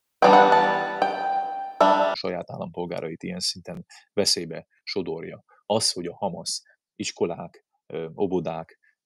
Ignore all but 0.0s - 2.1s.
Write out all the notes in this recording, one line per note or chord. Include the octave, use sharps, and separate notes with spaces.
E3 G3 B3 D4 G5
F#5
A5
G5
G3 D4 E5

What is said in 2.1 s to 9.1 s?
saját állampolgárait ilyen szinten veszélybe sodorja. Az, hogy a Hamas iskolák, obodák,